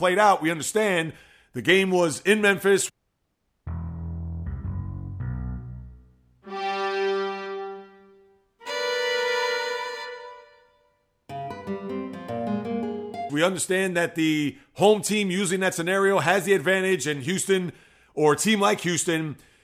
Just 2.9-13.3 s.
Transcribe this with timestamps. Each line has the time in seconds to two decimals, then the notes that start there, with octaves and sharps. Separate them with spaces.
3.67 E1
4.46 C2
4.64 F#1
5.20 B1
6.46 G3 G4
8.65 A#4 B4 D5 B5
11.29 C#3
11.50 B4
11.67 G3
11.89 C4
12.13 F3
12.28 A#2
12.47 G#3
12.65 A#3
12.83 G#4
13.14 F5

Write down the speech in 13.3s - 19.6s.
We understand that the home team using that scenario has the advantage, and Houston or a team like Houston